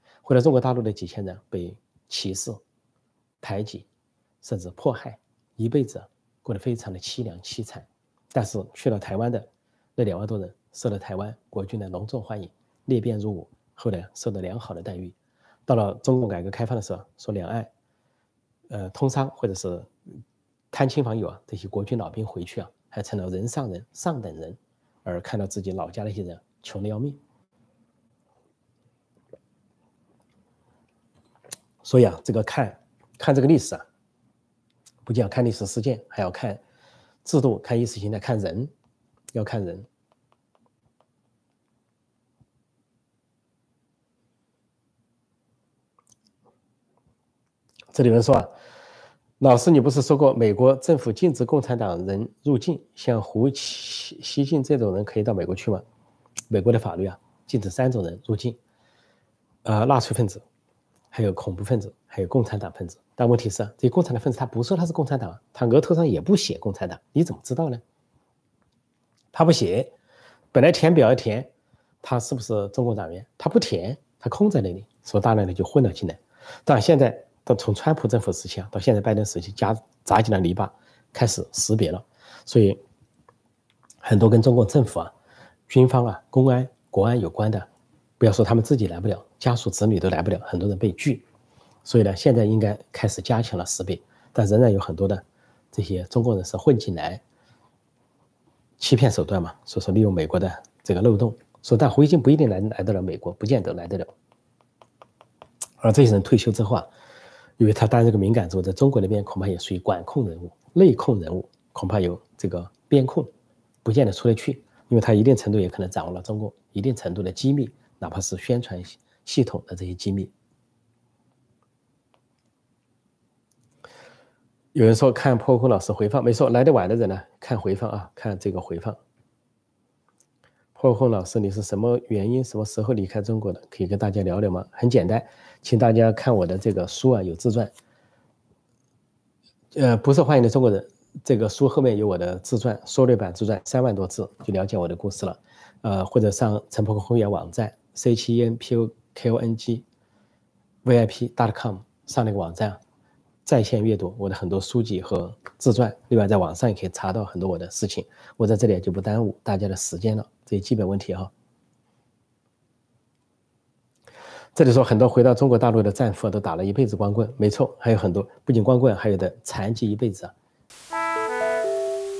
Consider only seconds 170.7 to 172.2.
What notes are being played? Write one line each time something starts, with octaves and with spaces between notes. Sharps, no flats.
E4 A5
A4
B3
E5
G4
G4